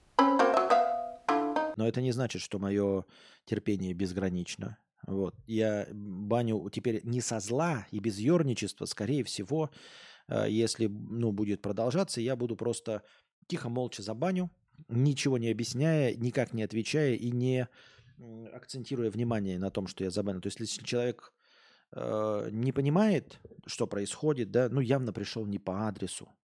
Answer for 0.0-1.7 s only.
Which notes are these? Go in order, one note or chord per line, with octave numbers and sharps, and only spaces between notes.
C4 C#4 B5
A#3 C4 F#4
F#3 E5
B3 E5 F5
D3 E4 F4
D#4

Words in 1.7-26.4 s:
Но это не значит, что мое терпение безгранично. Вот. Я баню теперь не со зла и без ерничества, скорее всего, э, если ну, будет продолжаться, я буду просто тихо, молча забаню, ничего не объясняя, никак не отвечая и не акцентируя внимание на том, что я забаню. То есть, если человек э, не понимает, что происходит, да, ну явно пришел не по адресу,